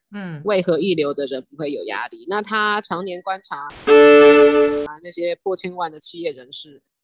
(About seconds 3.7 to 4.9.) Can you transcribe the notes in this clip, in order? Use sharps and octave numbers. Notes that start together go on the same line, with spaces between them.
D4 A4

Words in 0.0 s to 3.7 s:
嗯，为何一流的人不会有压力？那他常年观察